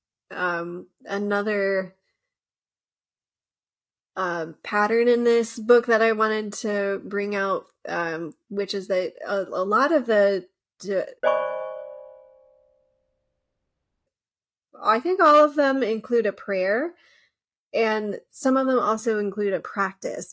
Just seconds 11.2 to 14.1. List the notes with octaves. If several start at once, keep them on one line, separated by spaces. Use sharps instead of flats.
C5 D5 D#5 G#5 B5 C#6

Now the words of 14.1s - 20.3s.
I think all of them include a prayer, and some of them also include a practice.